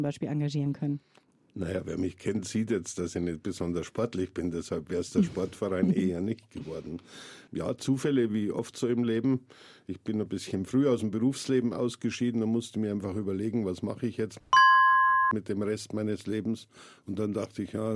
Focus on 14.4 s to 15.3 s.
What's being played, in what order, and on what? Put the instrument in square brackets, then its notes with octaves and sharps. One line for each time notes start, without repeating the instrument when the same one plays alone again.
[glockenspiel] C6 G#6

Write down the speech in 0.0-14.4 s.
Beispiel engagieren können. Naja, wer mich kennt, sieht jetzt, dass ich nicht besonders sportlich bin, deshalb wäre es der Sportverein eher nicht geworden. Ja, Zufälle wie oft so im Leben. Ich bin ein bisschen früh aus dem Berufsleben ausgeschieden und musste mir einfach überlegen, was mache ich jetzt